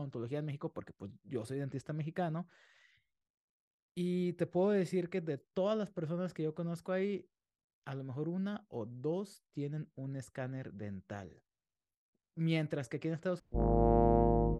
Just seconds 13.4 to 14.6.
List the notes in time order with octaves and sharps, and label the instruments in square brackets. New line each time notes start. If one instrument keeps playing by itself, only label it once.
[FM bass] G#1 [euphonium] A#2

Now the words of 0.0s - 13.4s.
odontología en México porque pues yo soy dentista mexicano. Y te puedo decir que de todas las personas que yo conozco ahí, a lo mejor una o dos tienen un escáner dental. Mientras que aquí en Estados